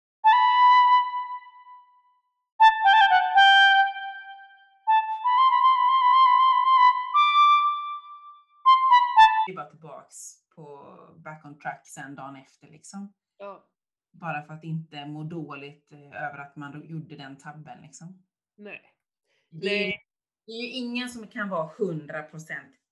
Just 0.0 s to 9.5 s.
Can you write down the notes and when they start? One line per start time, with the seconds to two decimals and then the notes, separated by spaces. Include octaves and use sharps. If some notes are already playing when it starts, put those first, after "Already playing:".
0.24 A5
0.33 B5
2.60 A5
2.84 G5
2.93 A5
3.01 G5
3.10 F#5
3.35 G5
4.87 A5
5.24 B5
5.38 C6
5.51 B5
5.62 C6
5.76 B5
5.88 C6
6.01 B5
6.13 C6
6.26 B5
6.39 C6
6.52 B5
6.64 C6
6.77 B5
7.14 D6
8.66 C6
8.90 B5
9.16 A5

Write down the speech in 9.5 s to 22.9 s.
ju bara tillbaks på back on track sen dagen efter liksom. Ja. Bara för att inte må dåligt eh, över att man gjorde den tabben liksom. Nej. Det Nej. Det är ju ingen som kan vara 100%